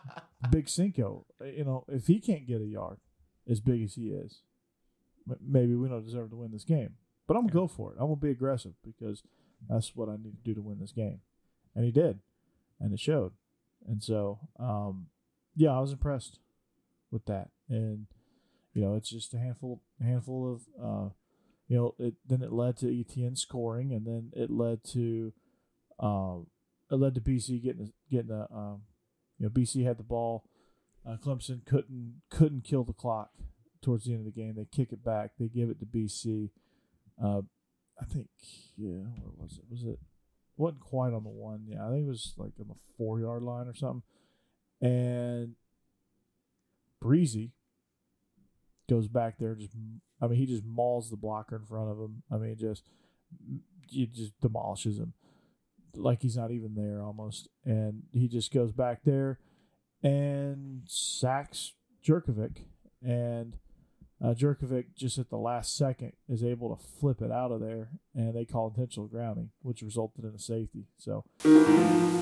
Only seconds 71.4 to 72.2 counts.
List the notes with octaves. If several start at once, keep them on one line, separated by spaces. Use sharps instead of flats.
D#3
E3
G#2
F3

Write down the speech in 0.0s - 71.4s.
Big Cinco, you know, if he can't get a yard as big as he is, maybe we don't deserve to win this game. But I'm gonna go for it. I'm gonna be aggressive because that's what I need to do to win this game, and he did, and it showed. And so, um, yeah, I was impressed with that. And you know, it's just a handful, handful of, uh, you know, it then it led to Etienne scoring, and then it led to, um, it led to BC getting getting a, um, you know, BC had the ball. Uh, Clemson couldn't couldn't kill the clock towards the end of the game. They kick it back. They give it to BC. Uh, I think, yeah, where was it? Was it? wasn't quite on the one. Yeah, I think it was like on the four yard line or something. And Bresee goes back there. Just, I mean, he just mauls the blocker in front of him. I mean, just he just demolishes him like he's not even there almost. And he just goes back there and sacks Jurkovec. And uh, Jurkovec just at the last second is able to flip it out of there, and they call intentional grounding, which resulted in a safety. So